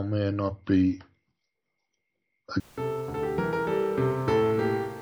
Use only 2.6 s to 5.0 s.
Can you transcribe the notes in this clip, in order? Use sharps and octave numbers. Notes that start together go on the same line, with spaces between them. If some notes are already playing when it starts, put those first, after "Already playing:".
C3 A4
D2
A4
G4
E3 A#4
A#4
G3 A4
C3
A2 A4
A#3 G4